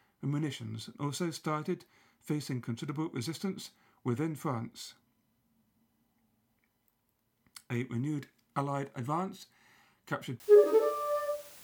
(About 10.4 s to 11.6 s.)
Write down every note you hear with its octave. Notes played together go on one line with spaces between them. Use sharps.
G#4
D5
D#4
A4
D5